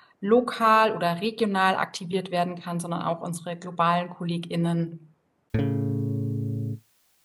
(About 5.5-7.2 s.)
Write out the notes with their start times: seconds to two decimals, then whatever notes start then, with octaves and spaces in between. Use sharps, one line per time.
5.54 A2 C#3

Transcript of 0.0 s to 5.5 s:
lokal oder regional aktiviert werden kann, sondern auch unsere globalen KollegInnen